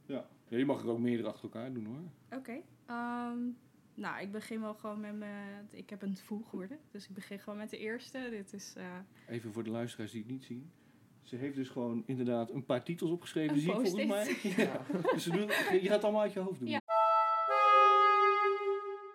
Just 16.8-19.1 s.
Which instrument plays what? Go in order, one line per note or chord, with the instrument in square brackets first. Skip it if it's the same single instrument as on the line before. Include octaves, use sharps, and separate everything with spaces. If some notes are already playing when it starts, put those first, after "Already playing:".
[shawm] E5 [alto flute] A5
[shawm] G#4 [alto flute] C5
[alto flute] G4